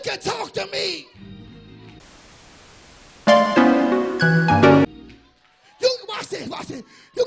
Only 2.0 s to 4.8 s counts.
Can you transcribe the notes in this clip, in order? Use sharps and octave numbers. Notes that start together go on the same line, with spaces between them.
G#3 A3 D5 F5 C6
B3 C#4 E4 C5
F#4
E3 F#6 G#6
G2 A#3 G#5
D3 C#4 F#4 G4 A#4 D5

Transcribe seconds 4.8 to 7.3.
You watch this, watch this. You